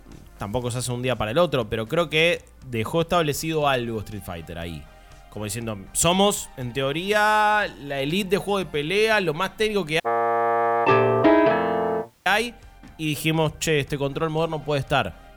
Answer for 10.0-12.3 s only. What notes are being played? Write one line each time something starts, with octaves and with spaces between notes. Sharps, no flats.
A#2
D2 A#2 G4 A5
D#4 E4 G#4
F2 A#2 A3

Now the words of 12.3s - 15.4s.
hay. Y dijimos, che, este control moderno puede estar.